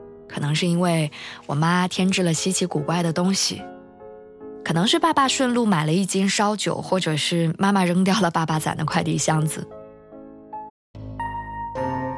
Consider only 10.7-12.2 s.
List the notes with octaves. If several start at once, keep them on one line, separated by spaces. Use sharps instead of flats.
G#1
A#5
F#1 C3 C5 A5 A#5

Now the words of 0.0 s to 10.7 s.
可能是因为我妈添置了稀奇古怪的东西，可能是爸爸顺路买了一斤烧酒，或者是妈妈扔掉了爸爸攒的快递箱子。